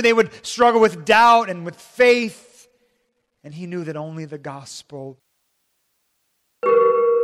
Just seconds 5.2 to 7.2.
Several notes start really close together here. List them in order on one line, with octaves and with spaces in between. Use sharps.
B4 G4 A#4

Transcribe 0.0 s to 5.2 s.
they would struggle with doubt and with faith. And he knew that only the gospel